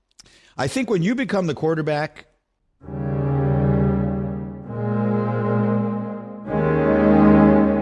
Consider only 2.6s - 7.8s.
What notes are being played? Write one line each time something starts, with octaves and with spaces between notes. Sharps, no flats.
D#2 C#3 G3
A#2 G#3 C4
D#2 D#3 G#3 C#4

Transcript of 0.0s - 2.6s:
I think when you become the quarterback